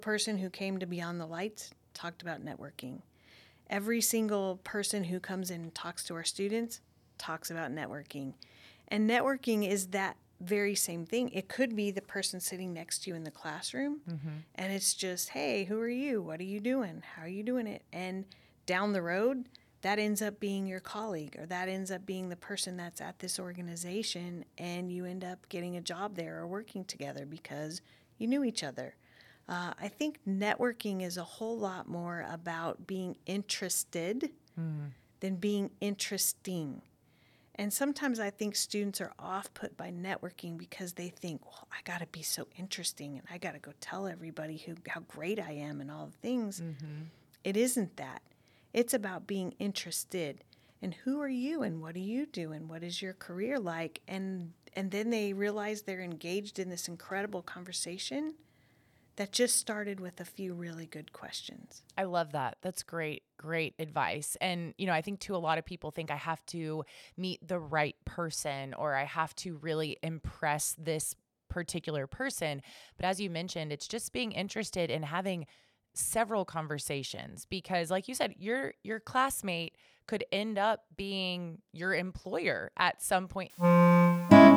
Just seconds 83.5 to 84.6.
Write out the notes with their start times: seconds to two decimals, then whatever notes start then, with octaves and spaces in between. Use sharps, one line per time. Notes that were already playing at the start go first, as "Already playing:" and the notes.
83.60 F3
84.31 G#3 C#4 E4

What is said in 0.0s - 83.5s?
person who came to Beyond the Lights talked about networking. Every single person who comes in and talks to our students talks about networking. And networking is that very same thing. It could be the person sitting next to you in the classroom, and it's just, hey, who are you? What are you doing? How are you doing it? And down the road, that ends up being your colleague, or that ends up being the person that's at this organization, and you end up getting a job there or working together because you knew each other. Uh, I think networking is a whole lot more about being interested than being interesting. And sometimes I think students are off put by networking because they think, well, I got to be so interesting and I got to go tell everybody who how great I am and all the things. Mm-hmm. It isn't that. It's about being interested. and who are you and what do you do and what is your career like and and then they realize they're engaged in this incredible conversation that just started with a few really good questions. I love that. That's great, great advice. And, you know, I think too, a lot of people think I have to meet the right person or I have to really impress this particular person. But as you mentioned, it's just being interested in having several conversations because like you said your your classmate could end up being your employer at some point